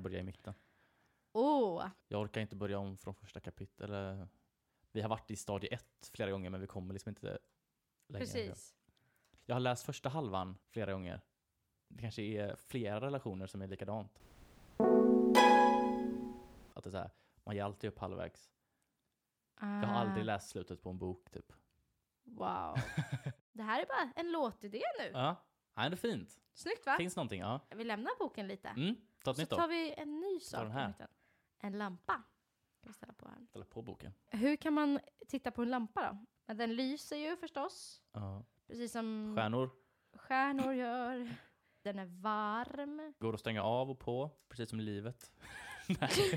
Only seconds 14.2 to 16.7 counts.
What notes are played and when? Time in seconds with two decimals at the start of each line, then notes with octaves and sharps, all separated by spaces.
14.80 A3 B3 F#4
15.35 C#4 B4 G#5